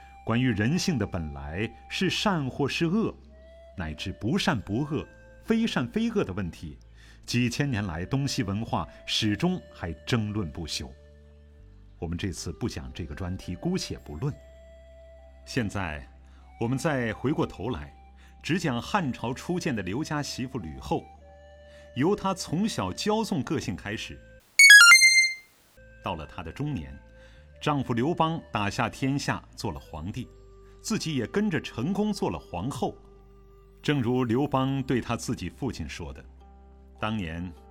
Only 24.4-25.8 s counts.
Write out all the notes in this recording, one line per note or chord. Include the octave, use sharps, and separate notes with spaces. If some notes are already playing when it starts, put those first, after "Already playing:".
C#7
G#6
F6
C7